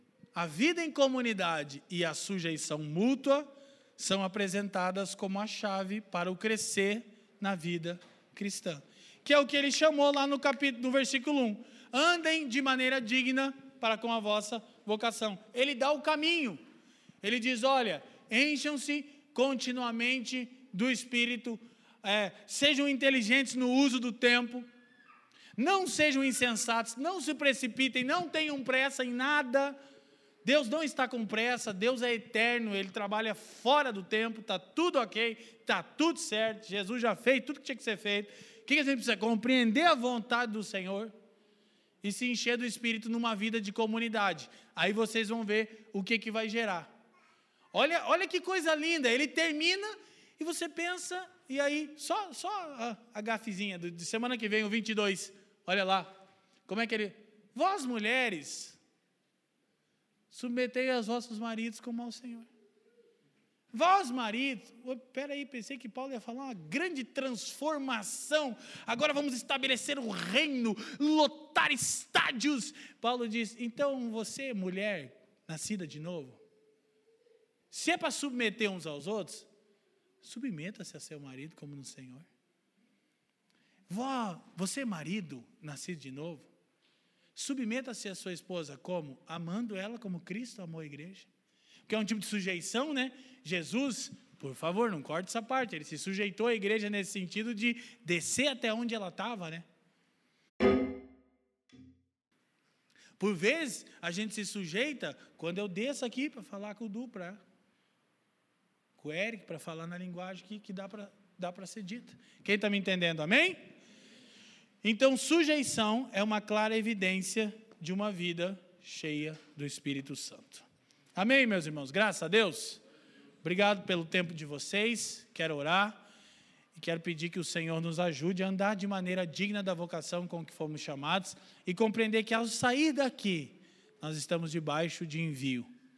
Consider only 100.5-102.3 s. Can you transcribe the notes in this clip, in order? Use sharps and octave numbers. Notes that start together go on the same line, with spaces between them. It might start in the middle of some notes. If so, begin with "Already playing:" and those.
C#2 C3 B3 G#4